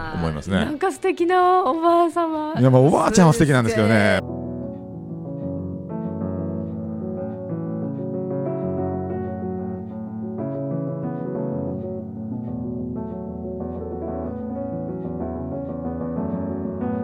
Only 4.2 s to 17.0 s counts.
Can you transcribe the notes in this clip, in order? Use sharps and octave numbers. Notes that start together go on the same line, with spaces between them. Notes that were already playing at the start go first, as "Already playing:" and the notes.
Already playing: E2 B2
F#3 E4
F#3
A2 C#4
A2
E3
E3
C#3
F#2
F#2
F#2
E3 A3
F#2
F#2
E3
A2
A2
A2
F#3
A2 C#4
A2
E3
A2
C#3
F#3
F#3
C#3
F#3 E4
F#2
F#2 F#4
F#2
A2 F#4
F#3
F#3
A2
A2
A2
A2
F#3
C#3 E4
C#3
E3
C#3
E3 B3
E3
F#3
C#3 A3
F#2
A2 F#3
F#3
F#3
A2
B2
E2
F#3
E2
F#3 A3
F#3
E2
F#3
E2
E2
A4
E2 F#4
E4
E2
C#4
A2 B3
A2
B3
A2 C#4
E3
F#3 C#4
E2
E2 E4
C#3
E2 C#4
E2
E2 B3
E2
F#2 A3
F#2
F#3
F#2
A2 B3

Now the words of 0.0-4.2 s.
と思いますね。なんか素敵なおばあ様。いや、まあおばあちゃんは素敵なんですけどね。